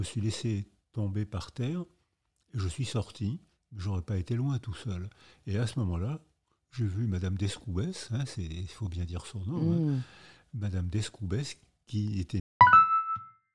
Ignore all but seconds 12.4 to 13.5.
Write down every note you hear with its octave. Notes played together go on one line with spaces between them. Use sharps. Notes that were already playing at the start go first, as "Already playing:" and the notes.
B5
F#6
E6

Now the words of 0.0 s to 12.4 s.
suis laissé tomber par terre, et je suis sorti, j'aurais pas été loin tout seul. Et à ce moment-là, j'ai vu Madame Descoubès, hein, il faut bien dire son nom, hein, mmh. Madame Descoubès qui était